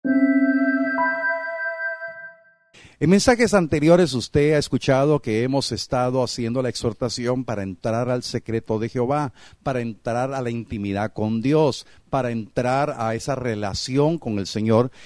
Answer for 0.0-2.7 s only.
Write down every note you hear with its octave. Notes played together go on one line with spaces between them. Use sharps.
C4 C#4 E5 G6
B5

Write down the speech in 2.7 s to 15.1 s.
En mensajes anteriores usted ha escuchado que hemos estado haciendo la exhortación para entrar al secreto de Jehová, para entrar a la intimidad con Dios, para entrar a esa relación con el Señor